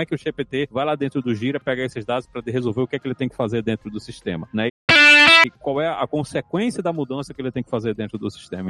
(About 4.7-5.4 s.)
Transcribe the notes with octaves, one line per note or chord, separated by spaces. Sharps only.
E4
D4
E4